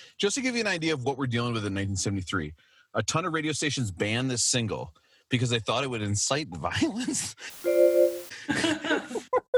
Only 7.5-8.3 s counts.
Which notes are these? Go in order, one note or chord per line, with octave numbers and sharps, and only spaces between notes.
F4 C5 D5